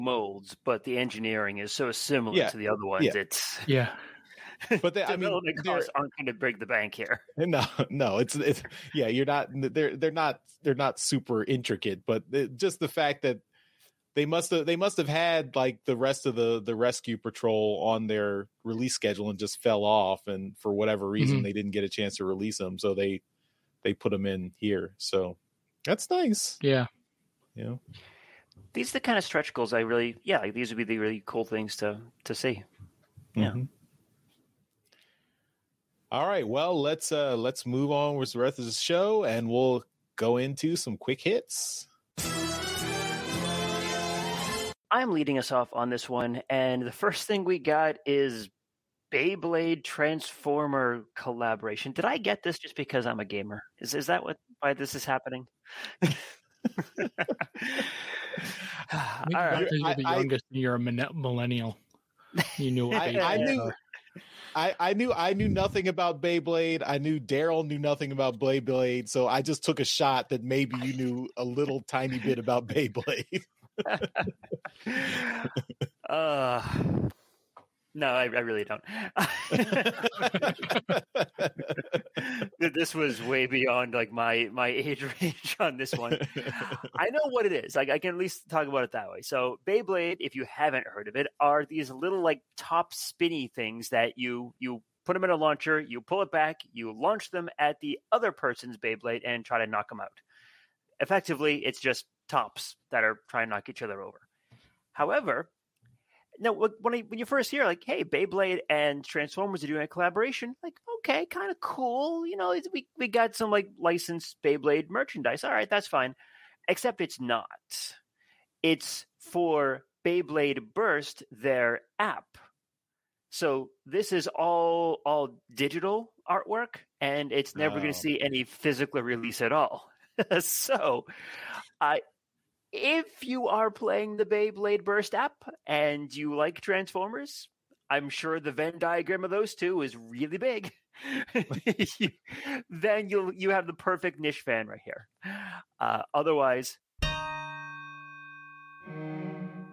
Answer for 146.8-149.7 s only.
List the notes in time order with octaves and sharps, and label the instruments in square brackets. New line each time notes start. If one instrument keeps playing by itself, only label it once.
[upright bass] D3 [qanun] D#5 A#5 [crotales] C#6 G6 D#7
[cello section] D#3 F#3